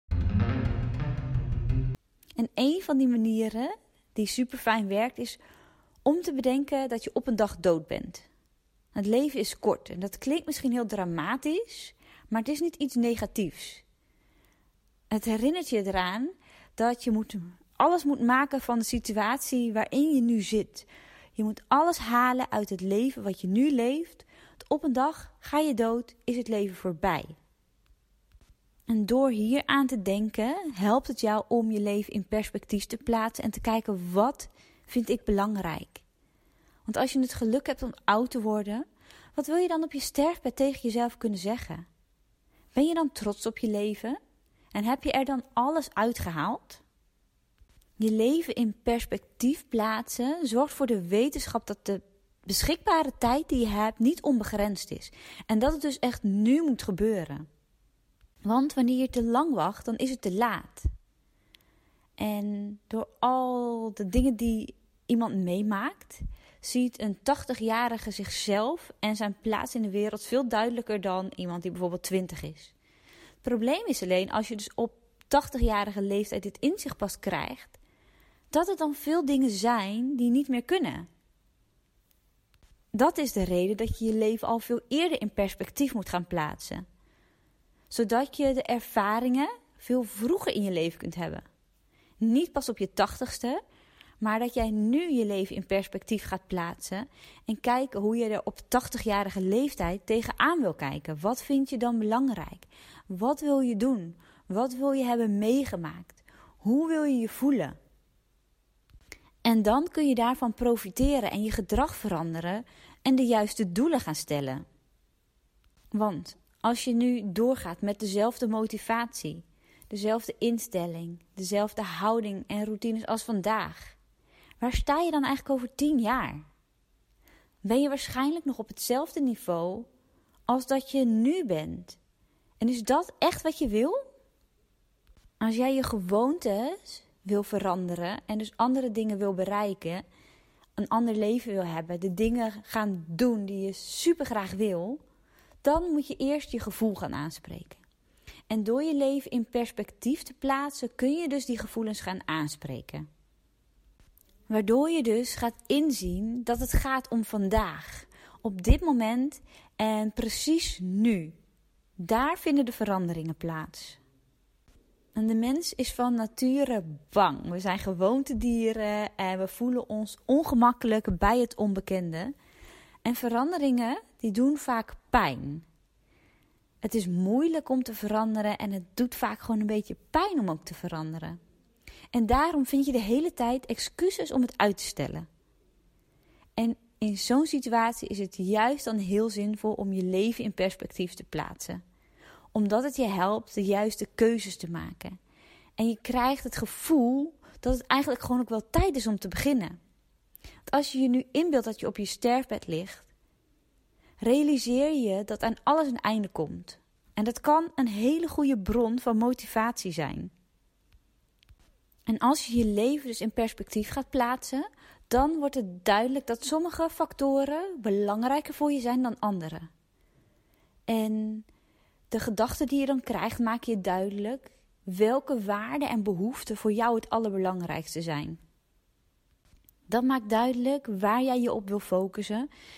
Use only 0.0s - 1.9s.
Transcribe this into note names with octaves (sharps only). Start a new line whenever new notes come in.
F2
G2
G#2
A#2
C3
A#2
C3
C3
D3
C3
A#2
A#2
C3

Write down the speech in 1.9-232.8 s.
En een van die manieren die super fijn werkt, is om te bedenken dat je op een dag dood bent. Het leven is kort en dat klinkt misschien heel dramatisch, maar het is niet iets negatiefs. Het herinnert je eraan dat je moet, alles moet maken van de situatie waarin je nu zit. Je moet alles halen uit het leven wat je nu leeft. op een dag ga je dood, is het leven voorbij. En door hier aan te denken, helpt het jou om je leven in perspectief te plaatsen en te kijken wat vind ik belangrijk. Want als je het geluk hebt om oud te worden, wat wil je dan op je sterfbed tegen jezelf kunnen zeggen? Ben je dan trots op je leven? En heb je er dan alles uitgehaald? Je leven in perspectief plaatsen zorgt voor de wetenschap dat de beschikbare tijd die je hebt niet onbegrensd is. En dat het dus echt nu moet gebeuren. Want wanneer je te lang wacht, dan is het te laat. En door al de dingen die iemand meemaakt, ziet een 80-jarige zichzelf en zijn plaats in de wereld veel duidelijker dan iemand die bijvoorbeeld 20 is. Het probleem is alleen als je dus op 80-jarige leeftijd dit inzicht pas krijgt, dat er dan veel dingen zijn die niet meer kunnen. Dat is de reden dat je je leven al veel eerder in perspectief moet gaan plaatsen. Zodat je de ervaringen veel vroeger in je leven kunt hebben. Niet pas op je tachtigste, maar dat jij nu je leven in perspectief gaat plaatsen en kijken hoe je er op 80-jarige leeftijd tegenaan wil kijken. Wat vind je dan belangrijk? Wat wil je doen? Wat wil je hebben meegemaakt? Hoe wil je je voelen? En dan kun je daarvan profiteren en je gedrag veranderen en de juiste doelen gaan stellen. Want als je nu doorgaat met dezelfde motivatie, dezelfde instelling, dezelfde houding en routines als vandaag, waar sta je dan eigenlijk over tien jaar? Ben je waarschijnlijk nog op hetzelfde niveau als dat je nu bent? En is dat echt wat je wil? Als jij je gewoontes wil veranderen en dus andere dingen wil bereiken, een ander leven wil hebben, de dingen gaan doen die je super graag wil, dan moet je eerst je gevoel gaan aanspreken. En door je leven in perspectief te plaatsen, kun je dus die gevoelens gaan aanspreken. Waardoor je dus gaat inzien dat het gaat om vandaag, op dit moment en precies nu. Daar vinden de veranderingen plaats. En de mens is van nature bang. We zijn gewoontedieren en we voelen ons ongemakkelijk bij het onbekende. En veranderingen die doen vaak pijn. Het is moeilijk om te veranderen en het doet vaak gewoon een beetje pijn om ook te veranderen. En daarom vind je de hele tijd excuses om het uit te stellen. En in zo'n situatie is het juist dan heel zinvol om je leven in perspectief te plaatsen. Omdat het je helpt de juiste keuzes te maken. En je krijgt het gevoel dat het eigenlijk gewoon ook wel tijd is om te beginnen. Want als je je nu inbeeldt dat je op je sterfbed ligt, realiseer je dat aan alles een einde komt. En dat kan een hele goede bron van motivatie zijn. En als je je leven dus in perspectief gaat plaatsen, dan wordt het duidelijk dat sommige factoren belangrijker voor je zijn dan andere. En de gedachten die je dan krijgt, maak je duidelijk welke waarden en behoeften voor jou het allerbelangrijkste zijn. Dat maakt duidelijk waar jij je op wil focussen